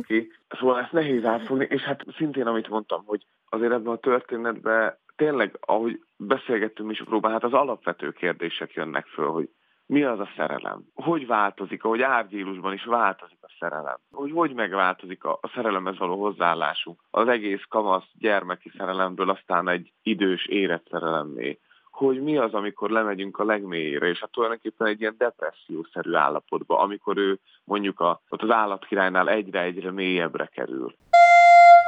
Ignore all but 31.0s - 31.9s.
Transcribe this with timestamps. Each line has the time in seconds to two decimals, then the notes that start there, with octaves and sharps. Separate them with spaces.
31.14 F5